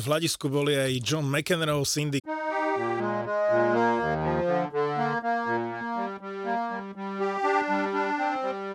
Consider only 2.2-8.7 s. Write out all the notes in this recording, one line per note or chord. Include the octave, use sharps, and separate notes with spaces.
D#4
G4
A#2
G#3
G#3
A#2
A#3
D#2
F3
D3
D3
A#3
A#3
A#2
A#3
G3
G3
A#3
G3
G3
G4
D4
G3
D4
C4
G3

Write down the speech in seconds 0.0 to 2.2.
v hľadisku boli aj John McEnroe, Cindy